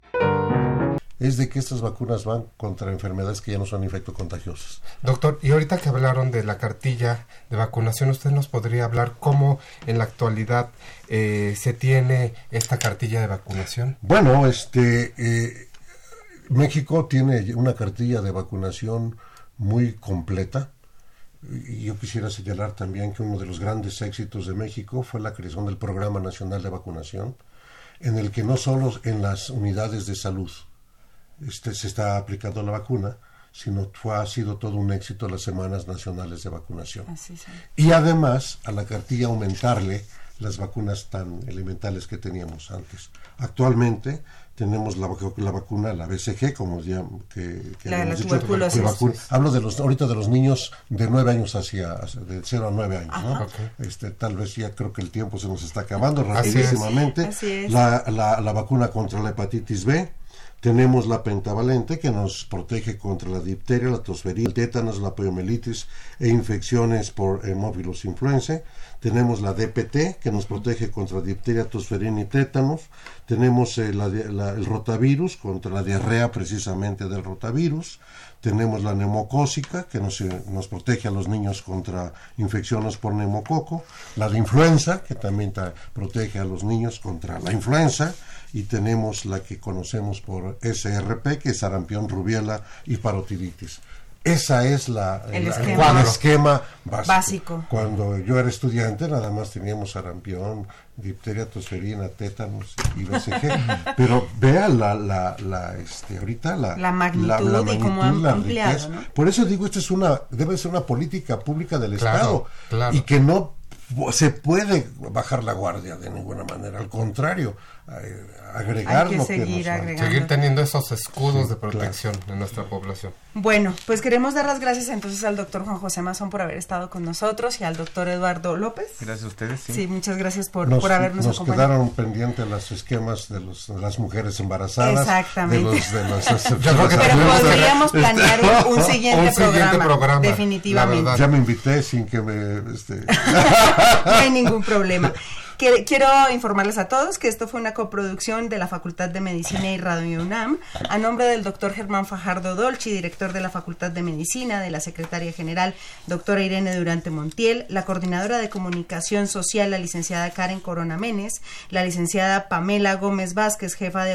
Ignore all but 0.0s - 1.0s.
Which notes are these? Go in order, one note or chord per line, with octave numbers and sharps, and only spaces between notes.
B4
G2 D3 A#4
C#2 B2
C#3 E3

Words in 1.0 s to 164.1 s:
es de que estas vacunas van contra enfermedades que ya no son infectocontagiosas. Doctor, y ahorita que hablaron de la cartilla de vacunación, ¿usted nos podría hablar cómo en la actualidad eh, se tiene esta cartilla de vacunación? Bueno, este, eh, México tiene una cartilla de vacunación muy completa. Y yo quisiera señalar también que uno de los grandes éxitos de México fue la creación del Programa Nacional de Vacunación, en el que no solo en las unidades de salud este, se está aplicando la vacuna, sino fue, ha sido todo un éxito las semanas nacionales de vacunación. Y además a la cartilla aumentarle las vacunas tan elementales que teníamos antes. Actualmente tenemos la, la vacuna, la BCG, como ya que, que la, hemos dicho, vacuna, hablo de los ahorita de los niños de 9 años hacia, de 0 a 9 años, ¿no? Este, tal vez ya creo que el tiempo se nos está acabando rapidísimamente. La, la, la vacuna contra la hepatitis B, tenemos la pentavalente que nos protege contra la difteria, la tosferina, el tétanos, la poliomielitis e infecciones por hemófilos influenza. Tenemos la DPT que nos protege contra difteria, tosferina y tétanos. Tenemos eh, el rotavirus contra la diarrea precisamente del rotavirus. Tenemos la neumocócica que nos, eh, nos protege a los niños contra infecciones por neumococo. La de influenza que también protege a los niños contra la influenza y tenemos la que conocemos por SRP, que es sarampión, rubiela y parotiditis. Esa es la, el, esquema, básico. Cuando yo era estudiante nada más teníamos sarampión, difteria, tosferina, tétanos y BCG. Pero vea la, la, la, este, ahorita la, la magnitud, y cómo han ampliado. Por eso digo, esta es una, debe ser una política pública del Estado y que no se puede bajar la guardia de ninguna manera, al contrario, eh, agregar que lo seguir, que seguir teniendo esos escudos de protección en nuestra población. Bueno, pues queremos dar las gracias entonces al doctor Juan José Mazón por haber estado con nosotros y al doctor Eduardo López. Gracias a ustedes. Sí, muchas gracias por, por habernos nos quedaron pendientes los esquemas de, los, las mujeres embarazadas. Exactamente. De los, de los, Pero podríamos planear un, siguiente, programa, definitivamente. Ya me invité sin que me... Este... no hay ningún problema. Quiero informarles a todos que esto fue una coproducción de la Facultad de Medicina y Radio UNAM, a nombre del doctor Germán Fajardo Dolci, director de la Facultad de Medicina, de la secretaria general, doctora Irene Durante Montiel, la coordinadora de comunicación social, la licenciada Karen Corona Menes, la licenciada Pamela Gómez Vázquez, jefa de